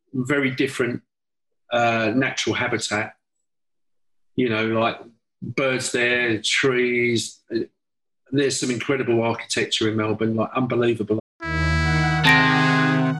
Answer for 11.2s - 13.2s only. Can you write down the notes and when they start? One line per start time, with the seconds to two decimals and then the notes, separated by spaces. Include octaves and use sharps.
11.43 D#2 E4
11.76 D#3 F#5
12.25 C3 G#4 A5 A#6 D7